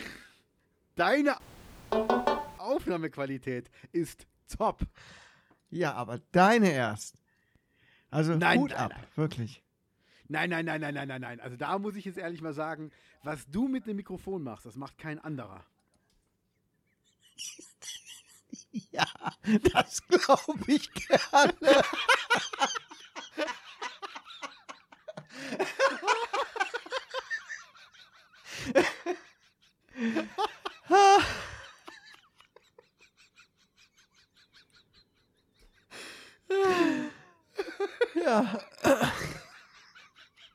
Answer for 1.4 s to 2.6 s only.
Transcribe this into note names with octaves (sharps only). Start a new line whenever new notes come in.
A3
B3
D4